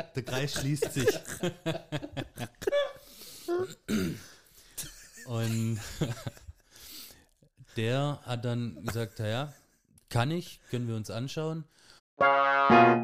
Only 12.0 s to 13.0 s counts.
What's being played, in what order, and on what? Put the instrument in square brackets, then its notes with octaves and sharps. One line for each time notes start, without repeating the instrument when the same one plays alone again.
[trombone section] C#3 [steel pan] C#5 F5
[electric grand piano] B2 F4 [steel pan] A#3 G#5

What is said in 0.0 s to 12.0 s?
der Kreis schließt sich. Und der hat dann gesagt, ja, kann ich, können wir uns anschauen.